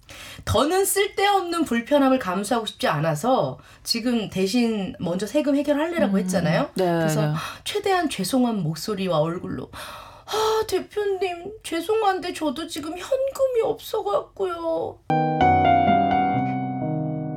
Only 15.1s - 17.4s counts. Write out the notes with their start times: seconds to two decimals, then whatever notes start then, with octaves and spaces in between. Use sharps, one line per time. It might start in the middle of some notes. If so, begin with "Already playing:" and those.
Already playing: D#3 B3 G5
15.41 F#2 F#5
15.65 F5
15.87 G3 F5
16.11 F#5
16.33 C3
16.81 D#3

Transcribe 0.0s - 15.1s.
더는 쓸데없는 불편함을 감수하고 싶지 않아서 지금 대신 먼저 세금 해결할래라고 음, 했잖아요. 네, 그래서 네. 최대한 죄송한 목소리와 얼굴로 아, 대표님, 죄송한데 저도 지금 현금이 없어갖고요.